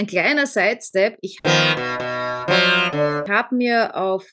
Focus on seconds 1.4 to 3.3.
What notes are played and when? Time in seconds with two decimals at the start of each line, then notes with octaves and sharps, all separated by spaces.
1.45 D#3 F3 B3
1.77 B2
2.00 B2
2.48 F3 F#3
2.93 D3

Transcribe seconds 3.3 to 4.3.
habe mir auf,